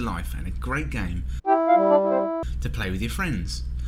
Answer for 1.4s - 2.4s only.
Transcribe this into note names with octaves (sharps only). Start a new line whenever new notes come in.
E4 G4 G5
F4 F5
G3
D4 D5
E4
C4 C5